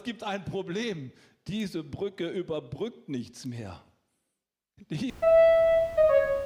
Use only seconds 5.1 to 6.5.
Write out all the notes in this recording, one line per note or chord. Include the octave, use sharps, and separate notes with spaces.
E5
D#5
C#5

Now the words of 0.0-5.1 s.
gibt ein Problem. Diese Brücke überbrückt nichts mehr. Die